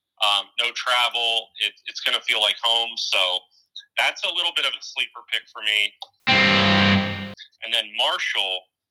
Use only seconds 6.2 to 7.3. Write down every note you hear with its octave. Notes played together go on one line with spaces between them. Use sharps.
G2 C4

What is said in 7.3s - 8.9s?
And then Marshall,